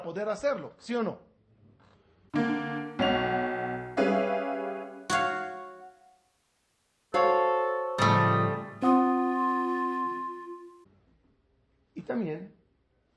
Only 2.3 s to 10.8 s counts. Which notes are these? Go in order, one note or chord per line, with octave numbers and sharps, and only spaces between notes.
D3 A#3
B1 C#5 F#5 F7
G3 C#4 G#4 B4 E5 F5
F#4 C#5 F5
F#4 A4 C5 C#5 F5 A5 C#6
A2 C#3 F3 G3 A3 D#5
C4 F4 F#5 D#6